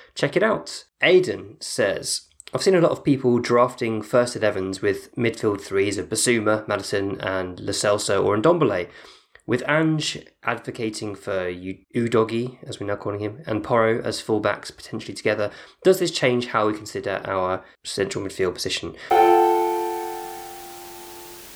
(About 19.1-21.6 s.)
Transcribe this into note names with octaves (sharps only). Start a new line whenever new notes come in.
F4 A4 F#5 G5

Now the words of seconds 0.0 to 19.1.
Check it out. Aidan says, I've seen a lot of people drafting first 11s with midfield threes of Bissouma, Maddison, and Lo Celso or Ndombele, with Ange advocating for Udogie, as we're now calling him, and Porro as fullbacks potentially together. Does this change how we consider our central midfield position?